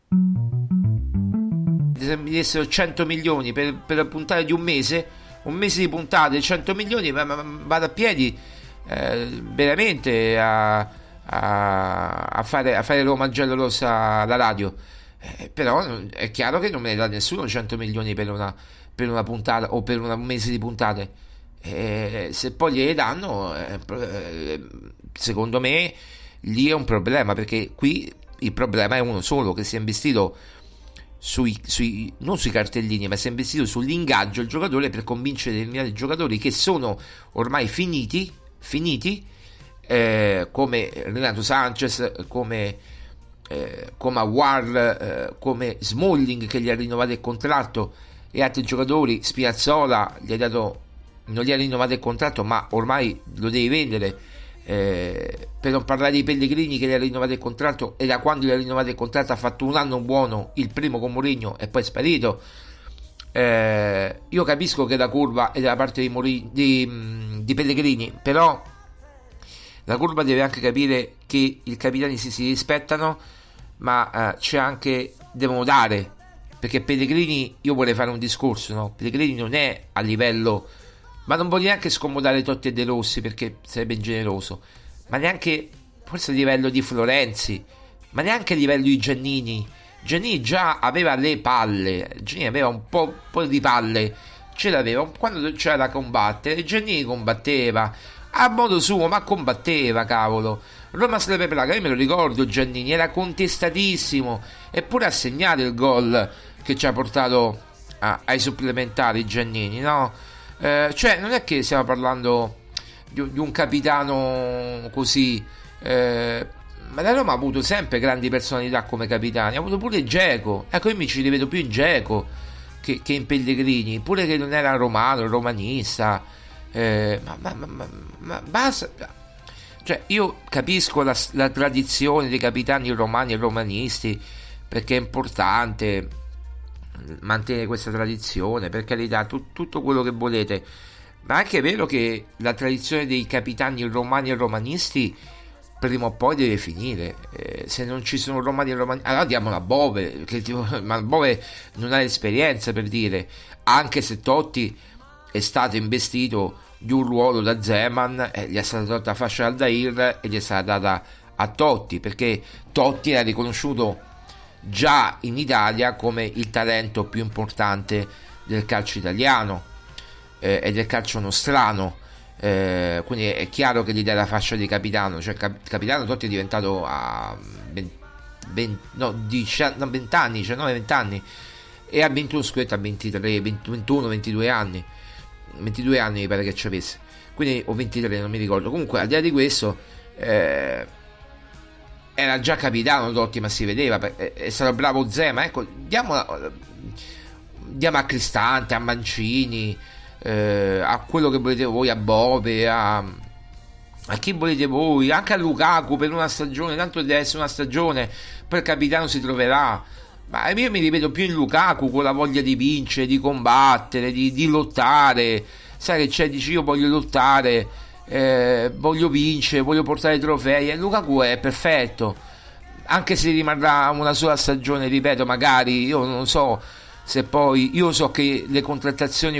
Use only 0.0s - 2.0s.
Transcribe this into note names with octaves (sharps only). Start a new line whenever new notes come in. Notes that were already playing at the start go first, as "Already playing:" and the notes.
F#3
A#2
B2
F#3
A2
C2
G2
A3
E3
E3
D3